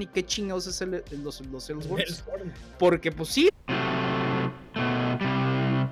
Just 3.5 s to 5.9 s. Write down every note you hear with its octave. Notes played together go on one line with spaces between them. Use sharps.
C3 F#3 A3
B2 A3
C3 G3